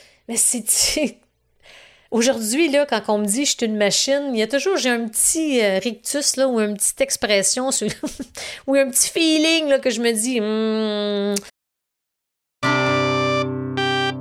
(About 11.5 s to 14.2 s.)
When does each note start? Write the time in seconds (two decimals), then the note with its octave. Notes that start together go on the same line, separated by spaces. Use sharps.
12.63 C3 G3 D4 D5
12.86 G2
13.77 G4